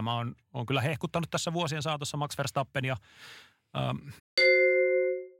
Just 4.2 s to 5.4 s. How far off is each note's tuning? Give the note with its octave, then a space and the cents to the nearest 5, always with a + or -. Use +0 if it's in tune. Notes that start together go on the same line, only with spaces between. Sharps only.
F#4 +0 C5 +0